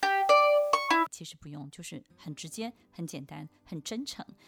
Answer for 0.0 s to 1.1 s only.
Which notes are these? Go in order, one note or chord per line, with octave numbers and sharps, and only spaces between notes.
G4
D5
C#6
E4